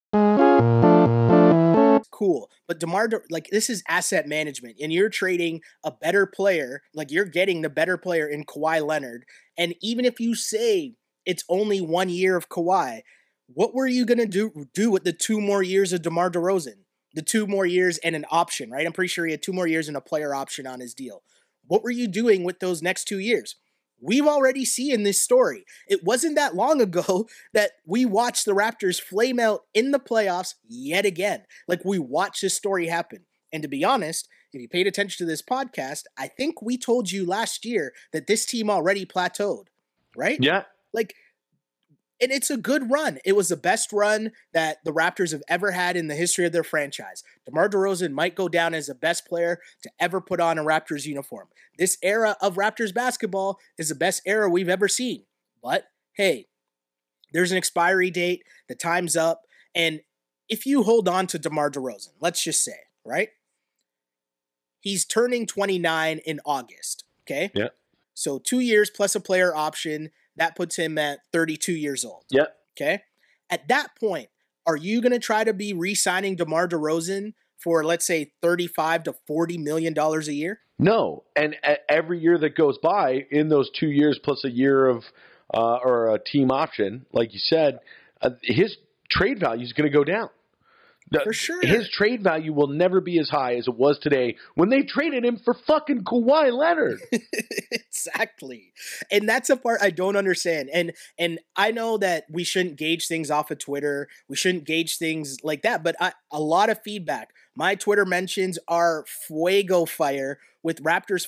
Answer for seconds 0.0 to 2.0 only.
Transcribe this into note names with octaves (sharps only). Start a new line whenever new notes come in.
G#3
C#4 F4 G#4
A#2
F3 A3 D4
A#2
F3 A3 D4
E3
A3 C#4